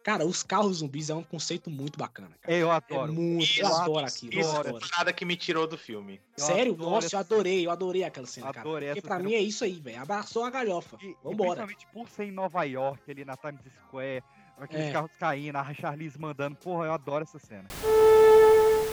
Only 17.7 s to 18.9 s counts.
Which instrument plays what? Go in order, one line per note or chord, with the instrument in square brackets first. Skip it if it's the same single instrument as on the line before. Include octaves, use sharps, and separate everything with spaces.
[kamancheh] A4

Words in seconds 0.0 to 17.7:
Cara, os carros zumbis é um conceito muito bacana. Cara. Eu adoro. É muito, eu adoro aquilo. eu Isso adoro. é nada que me tirou do filme. Sério? adoro Nossa, essa- eu adorei, eu adorei aquela cena, cara. Adorei Porque pra cena. mim é isso aí, velho. Abraçou a galhofa. E Vambora. principalmente por ser em Nova York, ali na Times Square, aqueles É. carros caindo, a Charlize mandando. Porra, eu adoro essa cena.